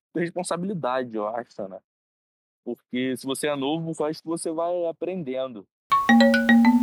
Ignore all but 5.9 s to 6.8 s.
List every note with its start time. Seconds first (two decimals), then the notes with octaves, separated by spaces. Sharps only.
5.92 C#6
6.09 A#3
6.21 C#5
6.34 F#6
6.49 A#3
6.65 B3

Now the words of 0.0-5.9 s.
responsabilidade, eu acho, né? Porque se você é novo, faz que você vai aprendendo